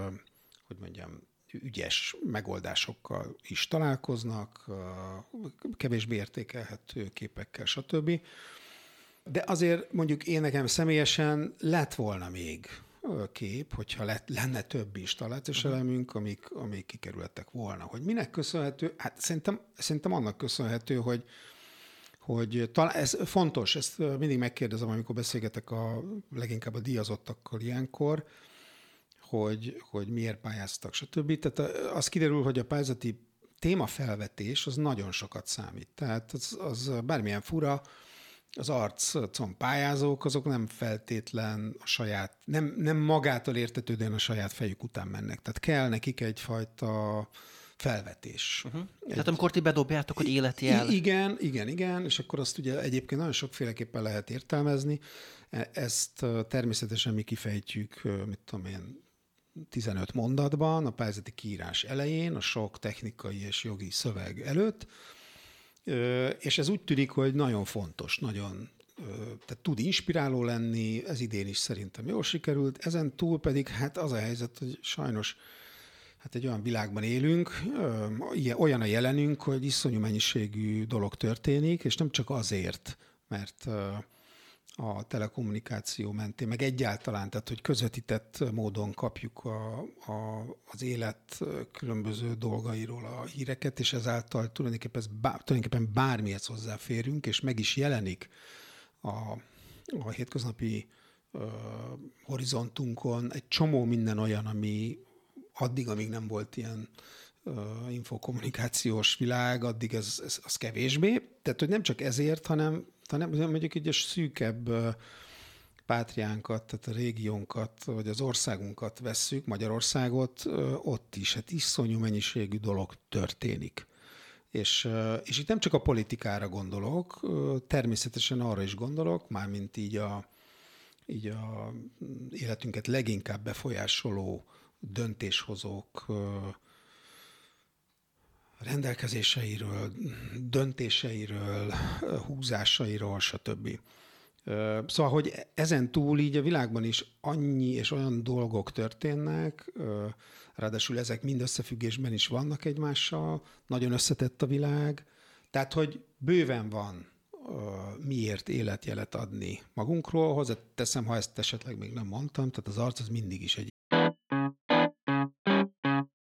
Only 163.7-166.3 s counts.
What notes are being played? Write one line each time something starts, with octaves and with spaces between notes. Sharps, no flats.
E3 B3 D4
C#3
E3 B3 D4
C#3
G3 C#4
C#3